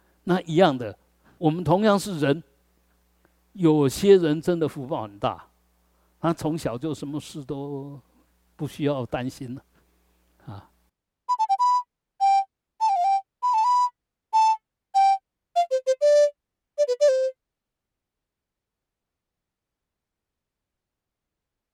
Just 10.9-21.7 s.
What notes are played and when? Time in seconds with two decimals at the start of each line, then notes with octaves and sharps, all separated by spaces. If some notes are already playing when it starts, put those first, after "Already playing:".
11.29 B5
11.39 A5
11.49 G5
11.59 B5
12.20 G5
12.80 A5
12.89 G5
12.96 F5
13.04 G5
13.43 B5
13.53 A5
13.64 B5
14.33 A5
14.94 G5
15.56 F5
15.71 C5
15.87 C5
16.01 D5
16.78 D5
16.88 B4
17.00 D5
17.08 C5